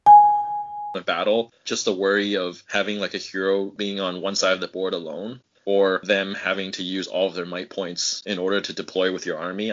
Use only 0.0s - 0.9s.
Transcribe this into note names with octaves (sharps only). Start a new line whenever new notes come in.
G#5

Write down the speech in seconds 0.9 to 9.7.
and battle just the worry of having like a hero being on one side of the board alone or them having to use all of their might points in order to deploy with your army